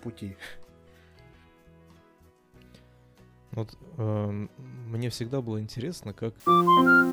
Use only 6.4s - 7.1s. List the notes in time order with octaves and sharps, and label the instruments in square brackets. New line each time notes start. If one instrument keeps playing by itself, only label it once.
[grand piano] F3 [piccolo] D6
[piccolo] C6
[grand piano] C4
[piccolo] F6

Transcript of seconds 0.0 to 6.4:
пути. Вот э, мне всегда было интересно, как